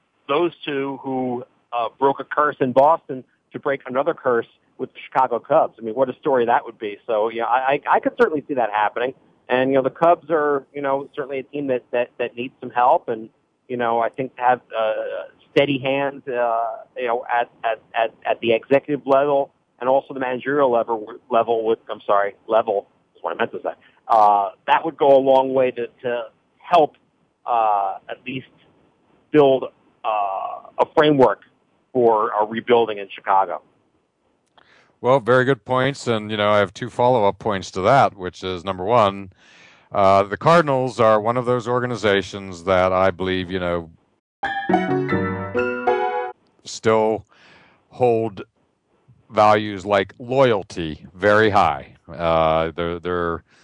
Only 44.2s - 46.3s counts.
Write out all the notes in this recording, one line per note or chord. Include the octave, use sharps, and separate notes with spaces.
G5 G#6 A6
F#3 E4 F#5
C#3 F#4
G2 F#3 A#4 E6 A6 B6
B3 F#4 F6 E7
F#4 G#4 B4 F#5 G#5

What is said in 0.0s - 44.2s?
those two who uh, broke a curse in Boston to break another curse with the Chicago Cubs? I mean, what a story that would be. So yeah, I I could certainly see that happening. And you know the Cubs are you know certainly a team that that that needs some help, and you know I think to have uh, steady hands uh, you know at at at at the executive level and also the managerial level level with I'm sorry level is what I meant to say uh, that would go a long way to, to help uh, at least build uh, a framework for a rebuilding in Chicago. Well, very good points, and you know I have two follow-up points to that, which is number one, uh, the Cardinals are one of those organizations that I believe you know